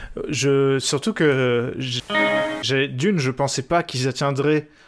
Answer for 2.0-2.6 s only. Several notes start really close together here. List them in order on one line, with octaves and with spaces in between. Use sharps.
G#3 D#4 C#4 C#3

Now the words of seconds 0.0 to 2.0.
je, surtout que,